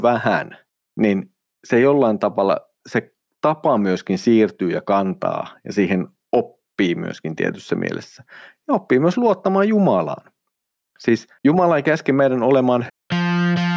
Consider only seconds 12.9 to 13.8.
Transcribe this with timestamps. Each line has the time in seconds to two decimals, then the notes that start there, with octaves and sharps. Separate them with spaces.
13.12 F3
13.57 F3